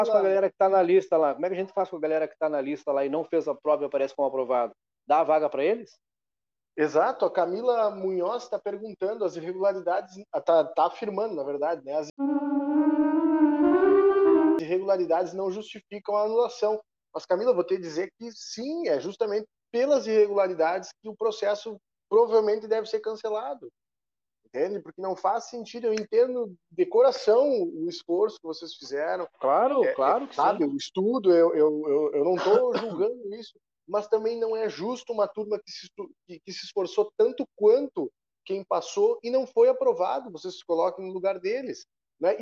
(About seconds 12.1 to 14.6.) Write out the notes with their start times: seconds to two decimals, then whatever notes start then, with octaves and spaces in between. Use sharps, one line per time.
12.19 C#4
12.27 D4
12.34 C#4
12.41 D4
12.49 C#4
12.59 C#4
12.67 D4
12.77 D#4
12.88 D4
12.99 D#4
13.14 E4
13.31 D#4
13.41 D4
13.52 D4
13.62 F4
13.72 F#4
13.83 G4
13.94 G4
14.09 G4
14.25 E4
14.35 D#4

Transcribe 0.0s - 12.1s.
faz com a galera que está na lista lá? Como é que a gente faz com a galera que está na lista lá e não fez a prova e aparece como aprovado? Dá a vaga para eles? Exato, a Camila Munhoz está perguntando as irregularidades, está tá afirmando, na verdade, né, as